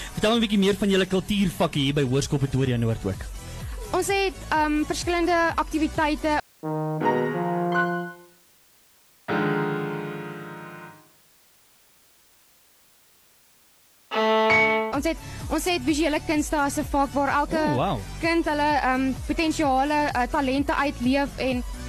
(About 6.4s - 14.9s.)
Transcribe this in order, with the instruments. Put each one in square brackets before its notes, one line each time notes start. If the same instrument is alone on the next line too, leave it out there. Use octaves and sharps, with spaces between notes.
[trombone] D#3
[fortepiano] D#2 G#3 A#5 [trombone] B2
[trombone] F3
[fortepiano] C6 F#6
[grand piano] G#2 D3 D#3 F3 G#3
[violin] A3
[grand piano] C#7